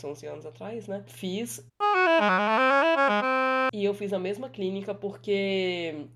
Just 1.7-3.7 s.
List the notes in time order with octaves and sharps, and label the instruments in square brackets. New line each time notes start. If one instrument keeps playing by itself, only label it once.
[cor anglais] G#4
F#4
E4
G#3
F#3
G#3
A3
C4
C#4
E4
C#4
G#3
C4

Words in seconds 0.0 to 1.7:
11 anos atrás, né? Fiz